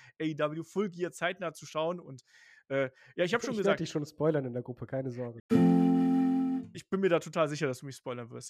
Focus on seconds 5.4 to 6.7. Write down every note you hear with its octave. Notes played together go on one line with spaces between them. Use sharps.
F3 A3 C4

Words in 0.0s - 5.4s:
AEW Full Gear zeitnah zu schauen und äh, ja, ich habe schon ich gesagt. Ich dich schon spoilern in der Gruppe, keine Sorge.